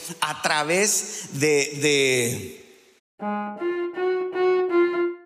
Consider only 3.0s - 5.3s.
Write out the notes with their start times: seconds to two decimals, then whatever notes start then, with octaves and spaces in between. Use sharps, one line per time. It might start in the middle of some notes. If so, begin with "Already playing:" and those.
3.21 G#3
3.58 F4
3.95 F#4
4.33 F#4
4.70 F4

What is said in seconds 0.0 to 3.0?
a través de,